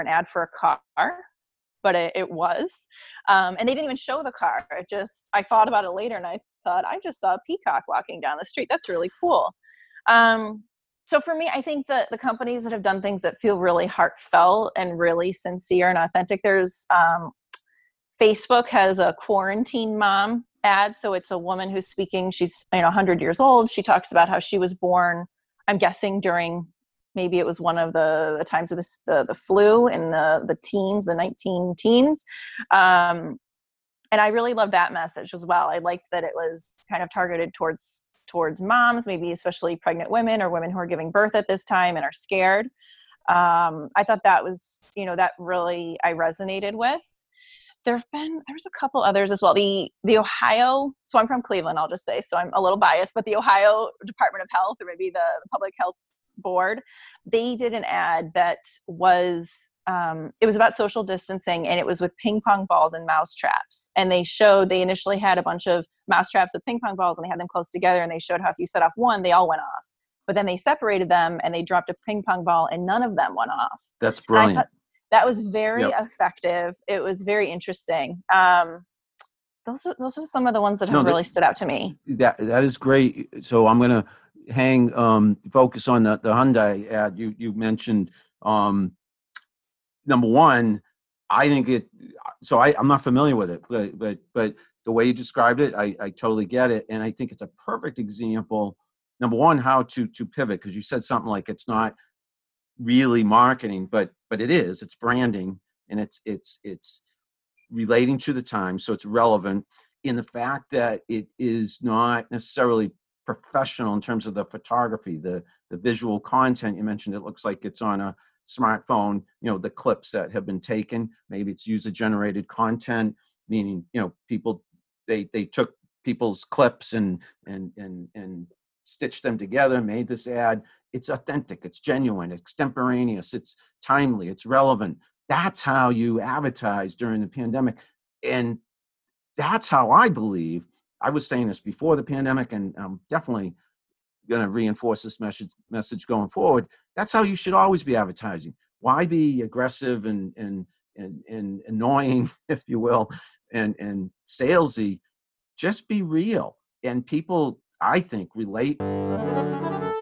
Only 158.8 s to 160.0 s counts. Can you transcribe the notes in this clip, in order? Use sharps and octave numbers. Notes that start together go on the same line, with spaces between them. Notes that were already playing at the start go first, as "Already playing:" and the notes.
Already playing: G2 D3
G3
F#2 D3 A3
B3
C#4
C#4
E4
G4
A4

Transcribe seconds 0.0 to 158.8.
an ad for a car, but it, it was. Um, and they didn't even show the car. It just, I thought about it later and I thought, I just saw a peacock walking down the street. That's really cool. Um, so for me, I think that the companies that have done things that feel really heartfelt and really sincere and authentic, there's um, Facebook has a quarantine mom ad. So it's a woman who's speaking. She's you know 100 years old. She talks about how she was born. I'm guessing during maybe it was one of the, the times of the the flu in the the teens, the 19 teens. Um, and I really loved that message as well. I liked that it was kind of targeted towards towards moms, maybe especially pregnant women or women who are giving birth at this time and are scared. Um, I thought that was, you know, that really I resonated with. There have been there's a couple others as well. The the Ohio, so I'm from Cleveland, I'll just say, so I'm a little biased, but the Ohio Department of Health or maybe the Public Health Board, they did an ad that was um, it was about social distancing and it was with ping pong balls and mouse traps. And they showed they initially had a bunch of mouse traps with ping pong balls and they had them close together and they showed how if you set off one they all went off. But then they separated them and they dropped a ping pong ball and none of them went off. That's brilliant. that was very yep. effective. It was very interesting. Um, those are, those are some of the ones that have no, really stood out to me. that that is great. So i'm gonna hang um, focus on the, the hyundai ad you you mentioned. Um, number one, I think it. So I, I'm not familiar with it, but but but the way you described it, I, I totally get it, and I think it's a perfect example. Number one, how to to pivot because you said something like it's not really marketing, but but it is. It's branding, and it's it's it's relating to the time, so it's relevant in the fact that it is not necessarily professional in terms of the photography, the the visual content you mentioned. It looks like it's on a smartphone, you know, the clips that have been taken. Maybe it's user generated content, meaning, you know, people they they took people's clips and and and and stitched them together, made this ad. It's authentic, it's genuine, it's extemporaneous, it's timely, it's relevant. That's how you advertise during the pandemic. And that's how I believe I was saying this before the pandemic, and I'm definitely going to reinforce this message message going forward that's how you should always be advertising. Why be aggressive and and and, and annoying if you will and and salesy? Just be real. And people i think relate